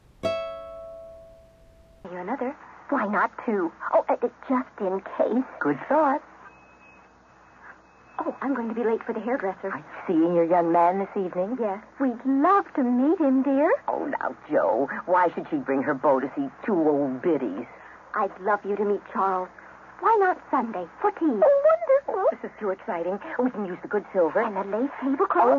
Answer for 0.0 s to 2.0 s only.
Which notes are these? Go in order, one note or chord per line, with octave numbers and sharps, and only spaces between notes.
C#5 E5